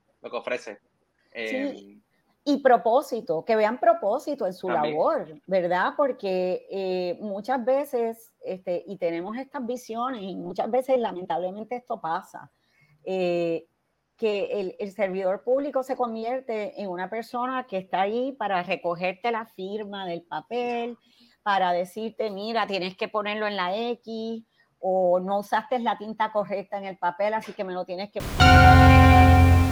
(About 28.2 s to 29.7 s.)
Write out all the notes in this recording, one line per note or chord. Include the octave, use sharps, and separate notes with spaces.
D#1 C2 F2 C4 F#5 F6